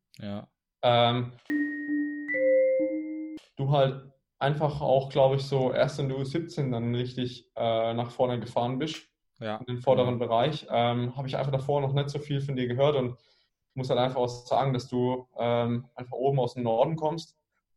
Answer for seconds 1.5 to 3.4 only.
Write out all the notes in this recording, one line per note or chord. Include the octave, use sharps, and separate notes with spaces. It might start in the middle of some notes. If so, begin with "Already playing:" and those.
Already playing: D4 A#6
D4
B6
C5 C7
D#4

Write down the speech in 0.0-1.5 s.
ja. ähm,